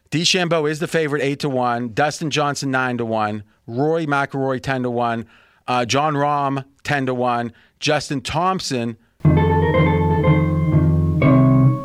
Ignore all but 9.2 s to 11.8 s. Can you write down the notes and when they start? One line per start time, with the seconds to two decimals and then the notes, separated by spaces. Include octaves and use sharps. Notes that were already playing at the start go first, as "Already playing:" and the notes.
9.25 F2 D#3
9.37 A4
9.50 A4
9.62 A#4
9.74 F2 D#3 C5
9.86 A4
10.11 A4
10.23 F2 D#3 C5
10.72 F2 D#3
11.21 C2 C3 D#3 C#5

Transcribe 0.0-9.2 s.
DeChambeau is the favorite, eight to one. Dustin Johnson, nine to one. Rory McIlroy, ten to one. Uh, Jon Rahm, ten to one. Justin Thompson,